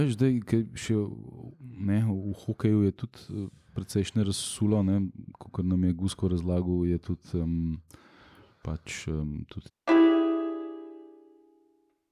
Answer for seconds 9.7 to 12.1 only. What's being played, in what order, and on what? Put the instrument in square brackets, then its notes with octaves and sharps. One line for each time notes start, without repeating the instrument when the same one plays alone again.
[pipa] D4 E4 G4 G#4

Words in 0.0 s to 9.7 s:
veš, da še ne, v hokeju je tudi eh, precejšnje razsulo, kot nam je Gusko razlagal, je tudi, um, pač, um, tudi